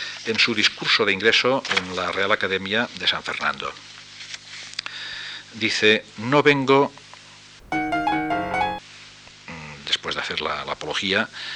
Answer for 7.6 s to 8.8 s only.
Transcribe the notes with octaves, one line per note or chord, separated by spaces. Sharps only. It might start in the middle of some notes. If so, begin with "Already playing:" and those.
D#3 F#5
D#3 F5
G#5
D#3 F#5
F#1 F5
F#1 F#5
G#5